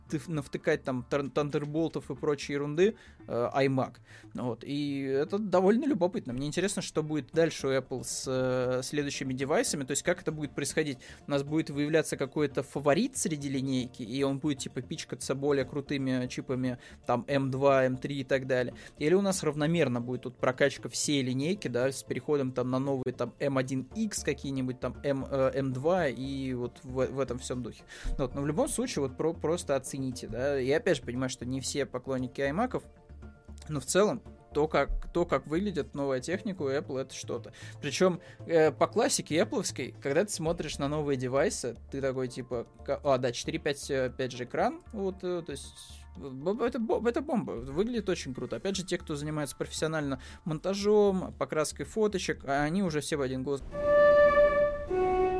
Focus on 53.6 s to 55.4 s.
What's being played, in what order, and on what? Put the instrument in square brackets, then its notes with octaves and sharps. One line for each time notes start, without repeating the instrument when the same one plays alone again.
[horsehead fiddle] D5
F#4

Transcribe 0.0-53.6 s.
навтыкать там тандерболтов и прочей ерунды, э, iMac. Вот. И это довольно любопытно. Мне интересно, что будет дальше у Apple с э, следующими девайсами, то есть как это будет происходить. У нас будет выявляться какой-то фаворит среди линейки, и он будет типа пичкаться более крутыми чипами, там M2, M3 и так далее. Или у нас равномерно будет тут прокачка всей линейки, да, с переходом переходом там на новые там M1X какие-нибудь, там M, э, M2 и вот в, в этом всем духе. Вот, но в любом случае вот про, просто оцените, да. Я опять же понимаю, что не все поклонники iMac, но в целом то, как, то, как выглядит новая техника у Apple, это что-то. Причем э, по классике Apple, когда ты смотришь на новые девайсы, ты такой типа, а, да, 4.5 5 же экран, вот, э, то есть это, это бомба. Выглядит очень круто. Опять же, те, кто занимается профессионально монтажом, покраской фоточек, они уже все в один голос